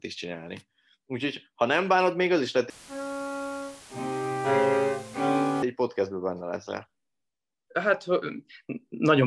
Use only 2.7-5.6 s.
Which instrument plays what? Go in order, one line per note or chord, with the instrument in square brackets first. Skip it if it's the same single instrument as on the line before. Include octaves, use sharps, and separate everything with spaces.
[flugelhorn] C#4
[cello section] C3 D#4 [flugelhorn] G4
[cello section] A2 C5 [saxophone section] C#3
[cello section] D3 C#4 [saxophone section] B3 G4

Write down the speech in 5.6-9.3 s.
egy podcastből benne leszel. Hát, nagyon